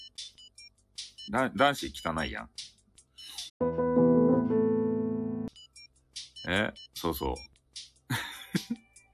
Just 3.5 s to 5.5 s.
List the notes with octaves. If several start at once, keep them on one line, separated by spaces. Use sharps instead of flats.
E2 B3
B3
C3 E3 B3
A3
C4
A2 B3
A3